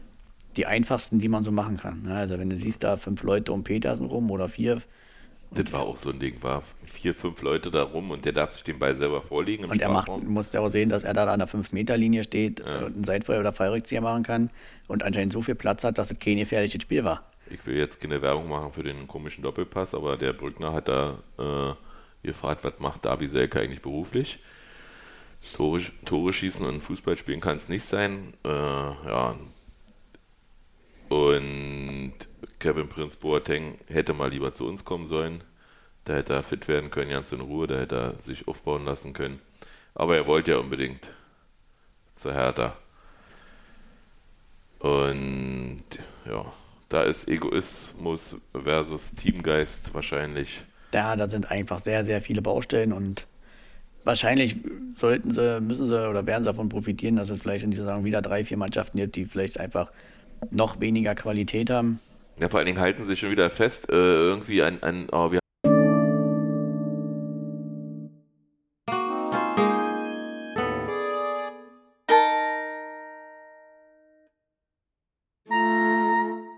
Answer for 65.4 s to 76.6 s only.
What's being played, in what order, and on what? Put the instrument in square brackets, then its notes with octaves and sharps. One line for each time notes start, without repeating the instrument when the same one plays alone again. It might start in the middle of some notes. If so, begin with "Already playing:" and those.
[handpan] D#3 A3 C#4 D4 D5
[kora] A#3 F#4
[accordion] C4 D#4
[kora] C#4 F4 C5
[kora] G#3 A#3 D#4 [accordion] G#5 G6
[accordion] D#2 A2 [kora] B3 A4
[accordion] G#4 D5
[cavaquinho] D#4 A#4 A5
[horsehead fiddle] A3 F4 [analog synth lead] A#5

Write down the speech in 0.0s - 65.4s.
die einfachsten, die man so machen kann. ne? Also wenn du siehst, da fünf Leute um Petersen rum oder vier Das war auch so ein Ding, war vier, fünf Leute da rum und der darf sich den Ball selber vorlegen und er macht, muss ja auch sehen, dass er da an der 5-Meter-Linie steht und einen Seitfeuer oder Fallrückzieher machen kann und anscheinend so viel Platz hat, dass es kein gefährliches Spiel war. Ich will jetzt keine Werbung machen für den komischen Doppelpass, aber der Brückner hat da äh, gefragt, was macht Davi Selke eigentlich beruflich? Tore, Tore schießen und Fußball spielen kann es nicht sein. Äh, ja. Und Kevin Prince Boateng hätte mal lieber zu uns kommen sollen. Da hätte er fit werden können, ganz in Ruhe, da hätte er sich aufbauen lassen können. Aber er wollte ja unbedingt zur Hertha. Und ja, da ist Egoismus versus Teamgeist wahrscheinlich. Ja, da sind einfach sehr, sehr viele Baustellen und wahrscheinlich sollten sie, müssen sie oder werden sie davon profitieren, dass es vielleicht in dieser Saison wieder drei, vier Mannschaften gibt, die vielleicht einfach noch weniger Qualität haben. Ja, vor allen Dingen halten sie schon wieder fest, äh, irgendwie an, an oh, wir